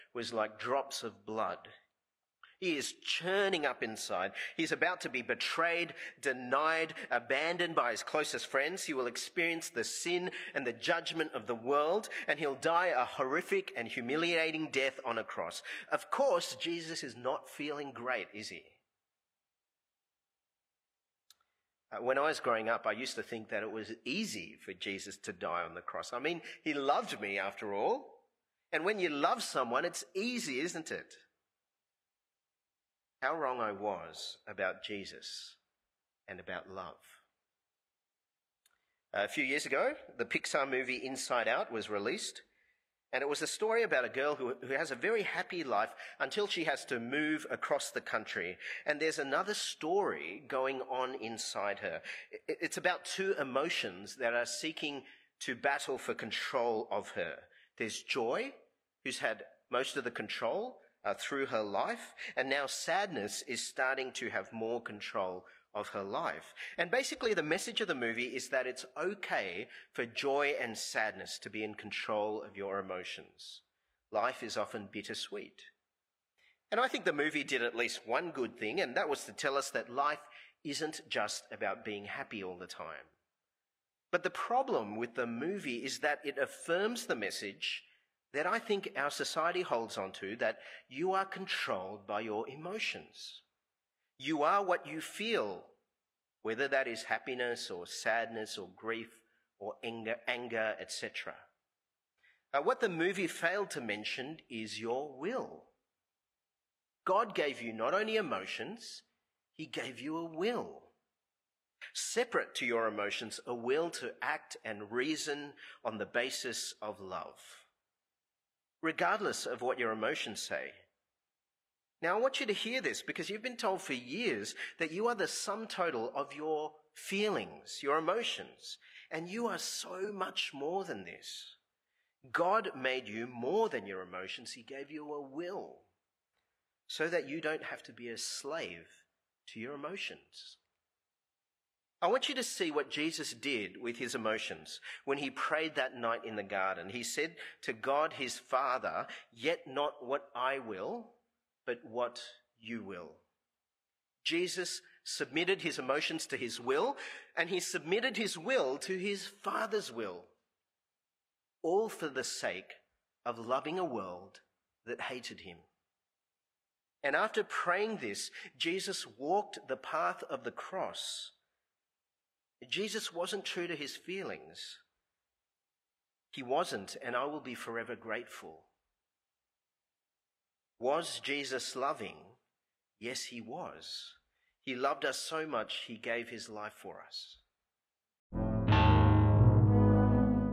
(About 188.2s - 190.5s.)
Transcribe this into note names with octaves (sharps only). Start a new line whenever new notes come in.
F1 A2
D#2 G#2 A5
A#1 B2
G#1 B3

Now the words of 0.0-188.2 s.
was like drops of blood. He is churning up inside. He's about to be betrayed, denied, abandoned by his closest friends. He will experience the sin and the judgment of the world, and he'll die a horrific and humiliating death on a cross. Of course, Jesus is not feeling great, is he? Uh, when I was growing up, I used to think that it was easy for Jesus to die on the cross. I mean, he loved me after all. And when you love someone, it's easy, isn't it? How wrong I was about Jesus and about love. A few years ago, the Pixar movie Inside Out was released, and it was a story about a girl who, who, has a very happy life until she has to move across the country. And there's another story going on inside her. It's about two emotions that are seeking to battle for control of her. There's joy, who's had most of the control, uh, through her life, and now sadness is starting to have more control of her life. And basically, the message of the movie is that it's okay for joy and sadness to be in control of your emotions. Life is often bittersweet. And I think the movie did at least one good thing, and that was to tell us that life isn't just about being happy all the time. But the problem with the movie is that it affirms the message that I think our society holds on to that you are controlled by your emotions. You are what you feel, whether that is happiness or sadness or grief or anger, anger etc. Uh, what the movie failed to mention is your will. God gave you not only emotions, He gave you a will. Separate to your emotions, a will to act and reason on the basis of love regardless of what your emotions say. Now I want you to hear this because you've been told for years that you are the sum total of your feelings, your emotions, and you are so much more than this. God made you more than your emotions. He gave you a will so that you don't have to be a slave to your emotions. I want you to see what Jesus did with his emotions when he prayed that night in the garden. He said to God his Father, Yet not what I will, but what you will. Jesus submitted his emotions to his will, and he submitted his will to his Father's will. All for the sake of loving a world that hated him. And after praying this, Jesus walked the path of the cross. Jesus wasn't true to his feelings. He wasn't, and I will be forever grateful. Was Jesus loving? Yes, he was. He loved us so much, he gave his life for us.